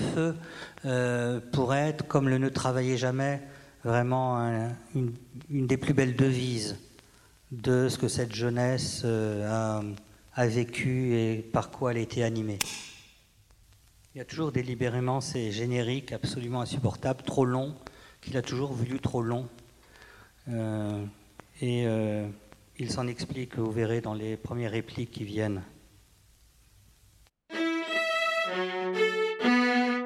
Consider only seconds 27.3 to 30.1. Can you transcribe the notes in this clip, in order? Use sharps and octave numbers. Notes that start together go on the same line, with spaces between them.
E4
E5
F#3
A4
B3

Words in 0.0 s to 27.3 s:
feu, euh, pourrait être, comme le ne travaillez jamais, vraiment un- une, une des plus belles devises de ce que cette jeunesse euh, a, vécu et par quoi elle a été animée. Il y a toujours délibérément ces génériques absolument insupportables, trop longs, qu'il a toujours voulu trop longs. Euh, et euh, il s'en explique, vous verrez, dans les premières répliques qui viennent.